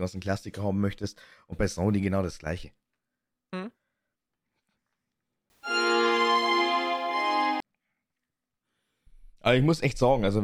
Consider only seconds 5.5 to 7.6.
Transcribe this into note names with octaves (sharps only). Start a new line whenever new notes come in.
A#3 F4 G#4 F6
C6
C4 F4 G#4
C4 D#4 G#4 C6